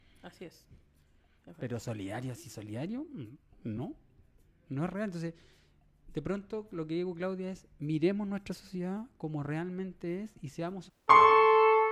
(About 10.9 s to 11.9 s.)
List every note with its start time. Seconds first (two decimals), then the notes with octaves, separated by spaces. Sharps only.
11.09 A4 C6 C#6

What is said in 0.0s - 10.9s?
así es. Pero solidario, así solidario, mm, no. No es real. Entonces, de pronto lo que digo, Claudia, es miremos nuestra sociedad como realmente es y seamos